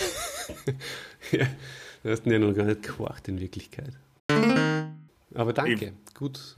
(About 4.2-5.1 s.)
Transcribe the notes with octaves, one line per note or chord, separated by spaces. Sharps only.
D3
A3
A#3
C4
D#3